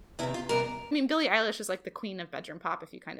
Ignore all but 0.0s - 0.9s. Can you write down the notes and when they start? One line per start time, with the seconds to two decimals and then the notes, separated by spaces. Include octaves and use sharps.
0.19 E2 C3 D#3 E4
0.34 F4
0.49 C3 E3 G3 B3 A#4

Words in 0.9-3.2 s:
mean Billie Eilish is like the queen of bedroom pop if you kind